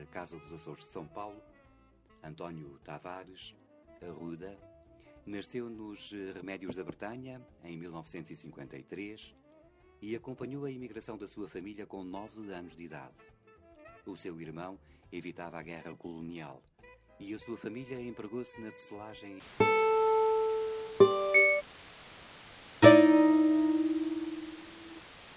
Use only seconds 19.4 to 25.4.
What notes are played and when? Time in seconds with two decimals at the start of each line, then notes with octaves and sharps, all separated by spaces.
19.60 A4
21.00 G4 D5
21.34 C#7
22.82 D#4 E4 D5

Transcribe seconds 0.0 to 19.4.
Casa dos Açores de São Paulo, António Tavares Arruda, nasceu nos eh, Remédios da Bretanha em 1953 e acompanhou a imigração da sua família com nove anos de idade. O seu irmão evitava a guerra colonial e a sua família empregou-se na tecelagem